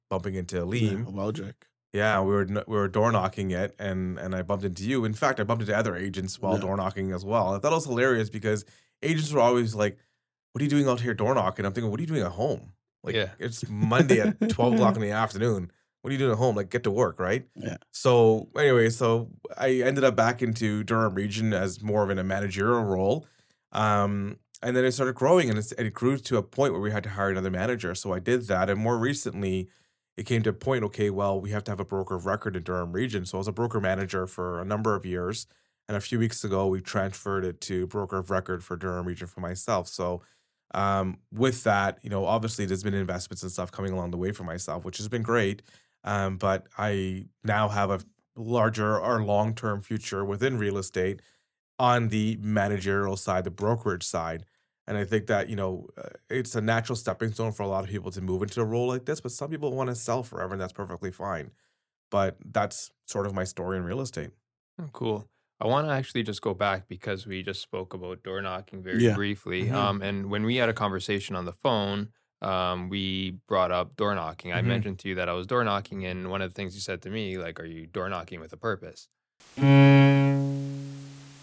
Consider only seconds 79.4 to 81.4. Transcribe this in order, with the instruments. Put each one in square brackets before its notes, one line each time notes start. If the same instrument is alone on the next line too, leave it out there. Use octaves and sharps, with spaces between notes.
[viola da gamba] C#3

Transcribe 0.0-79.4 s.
bumping into Yeah, Aleem. Yeah, we were we were door knocking it, and and I bumped into you. In fact, I bumped into other agents while Yeah. door knocking as well. I thought it was hilarious because agents were always like, "What are you doing out here door knocking?" I'm thinking, "What are you doing at home?" Like Yeah. it's Monday at 12 o'clock in the afternoon. What are you doing at home? Like get to work, right? Yeah. So anyway, so I ended up back into Durham region as more of in a managerial role. Um, and then it started growing and it grew to a point where we had to hire another manager. So I did that. And more recently, it came to a point, okay, well, we have to have a broker of record in Durham region. So I was a broker manager for a number of years. And a few weeks ago, we transferred it to broker of record for Durham region for myself. So um, with that, you know, obviously there's been investments and stuff coming along the way for myself, which has been great. Um, but I now have a larger or long term future within real estate on the managerial side, the brokerage side. And I think that, you know, uh, it's a natural stepping stone for a lot of people to move into a role like this, but some people want to sell forever, and that's perfectly fine. But that's sort of my story in real estate. Oh, cool. I want to actually just go back because we just spoke about door knocking very Yeah. briefly. Mhm. Um, and when we had a conversation on the phone, um, we brought up door knocking. I Mhm. mentioned to you that I was door knocking, and one of the things you said to me, like, "Are you door knocking with a purpose?"